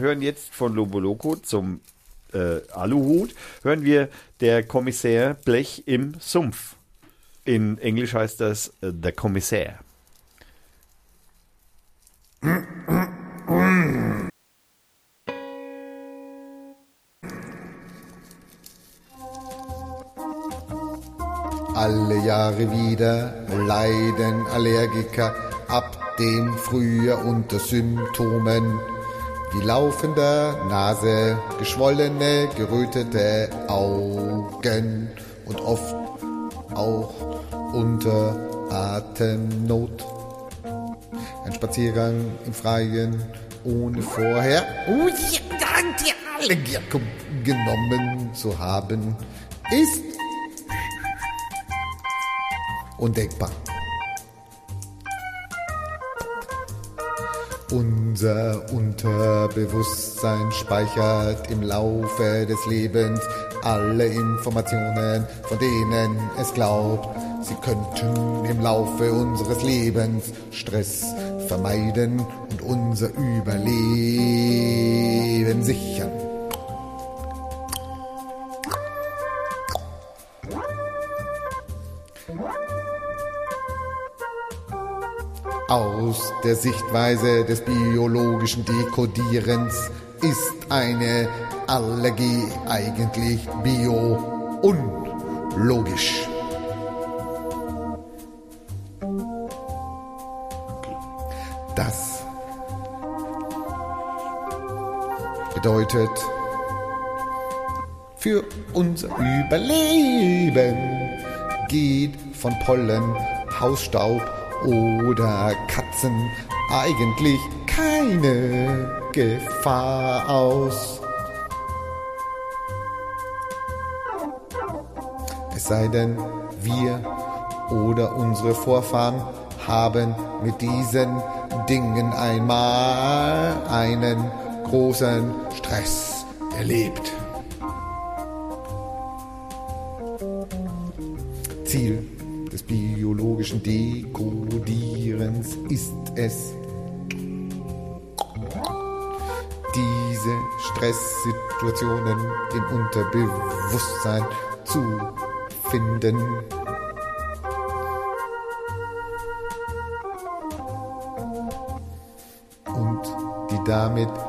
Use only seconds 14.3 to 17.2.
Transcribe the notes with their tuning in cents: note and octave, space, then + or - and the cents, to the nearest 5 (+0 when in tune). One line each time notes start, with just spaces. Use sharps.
C#4 -10 B4 -15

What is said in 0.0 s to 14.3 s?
hören jetzt von Lobo Loco zum äh, Aluhut, hören wir der Kommissär Blech im Sumpf. In Englisch heißt das äh, der Kommissär.